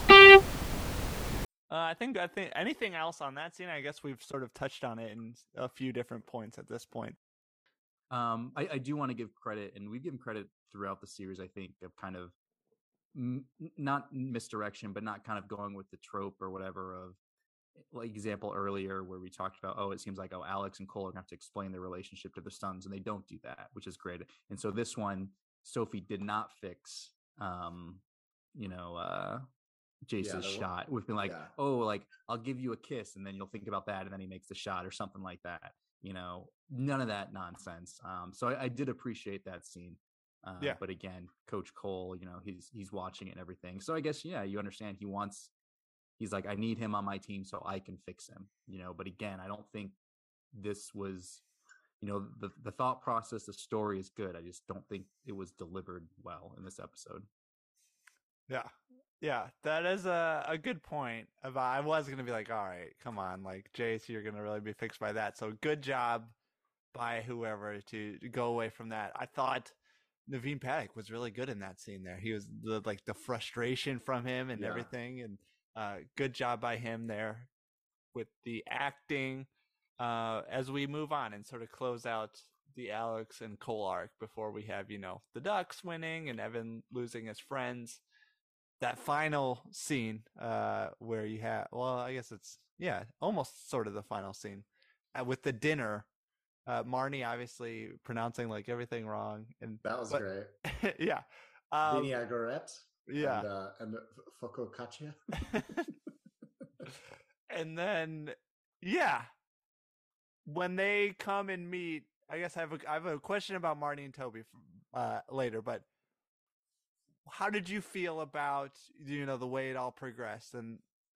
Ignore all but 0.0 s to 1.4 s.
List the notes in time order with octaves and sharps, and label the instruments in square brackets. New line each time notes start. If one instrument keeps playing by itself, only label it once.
[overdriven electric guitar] G4